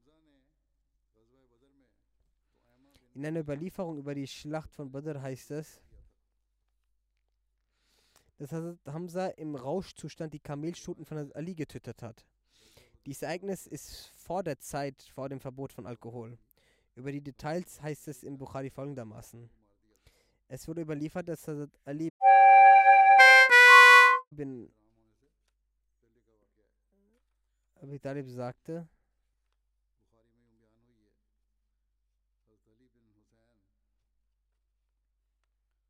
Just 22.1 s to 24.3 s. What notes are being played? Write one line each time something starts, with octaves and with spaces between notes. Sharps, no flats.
C#5 G5
C5
B4
C6 C#6